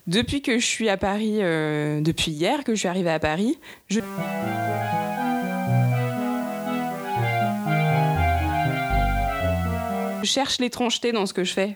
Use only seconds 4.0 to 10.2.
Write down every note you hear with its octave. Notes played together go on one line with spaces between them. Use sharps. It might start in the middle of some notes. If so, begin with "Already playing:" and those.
Already playing: G3
E3 E5 F#5
A2 F5 G5
G#3
F#5 G#5
E3
B3 F5 G5
F#3
B2
B3 E5 F#5
G#3
E3
B3 E5 F#5
G3
F#5 G#5
A#2
F5 G5
G#3
D#3 F5 G5
C3 F#5 G#5
E2 F5 G5
F#5 G#5
D#3
F5 G5
C3
F5 G5
G1 F5 G5
C#3
E5 F#5
F2
A#3
G3